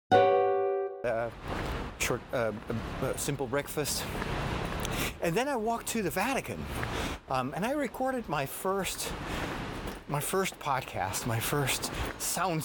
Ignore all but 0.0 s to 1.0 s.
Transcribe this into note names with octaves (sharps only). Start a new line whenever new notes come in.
G4 B4 C#5 F#5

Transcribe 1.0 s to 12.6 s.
a short, uh, a, a simple breakfast. And then I walked to the Vatican, um, and I recorded my first, my first podcast, my first sound